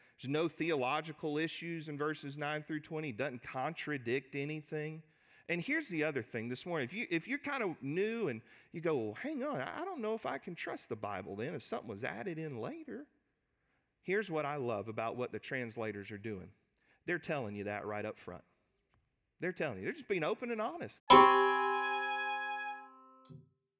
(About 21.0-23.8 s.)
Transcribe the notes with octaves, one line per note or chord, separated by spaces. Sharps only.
C4 G4 G5 G#5 B5